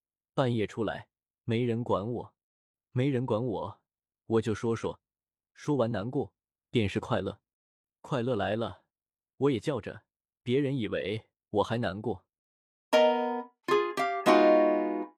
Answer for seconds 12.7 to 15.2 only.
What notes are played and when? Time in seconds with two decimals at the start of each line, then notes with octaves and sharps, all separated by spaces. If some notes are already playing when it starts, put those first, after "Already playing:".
12.93 B3 A#4 D#5 A#5
13.68 F4 G#4
13.97 G4 F5
14.26 G#3 B3 D#4 F4 F#4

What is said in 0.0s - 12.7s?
半夜出来，没人管我，没人管我，我就说说，说完难过便是快乐，快乐来了，我也叫着，别人以为我还难过。